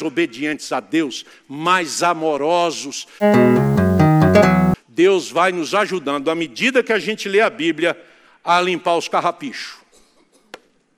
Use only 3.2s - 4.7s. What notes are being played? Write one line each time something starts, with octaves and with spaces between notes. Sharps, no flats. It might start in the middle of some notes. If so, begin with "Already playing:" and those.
Already playing: G#3
B2
C#2
F#2
D#3
F#2
G#3
E2 F#3